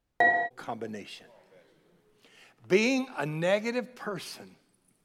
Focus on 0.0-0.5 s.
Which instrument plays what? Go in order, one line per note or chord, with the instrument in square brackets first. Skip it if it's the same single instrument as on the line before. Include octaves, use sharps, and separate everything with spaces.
[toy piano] F5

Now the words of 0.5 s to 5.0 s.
combination. Being a negative person,